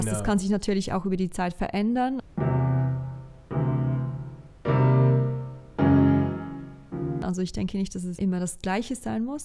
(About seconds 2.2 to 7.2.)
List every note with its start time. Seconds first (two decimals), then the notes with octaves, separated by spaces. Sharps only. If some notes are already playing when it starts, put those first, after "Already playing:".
2.38 E2 C3 E3
3.51 D2 C3 E3
4.65 C3 D#3 G3 A#3
5.78 F#2 C#3 E3 G#3 C#4
6.92 D#2 C#3 F3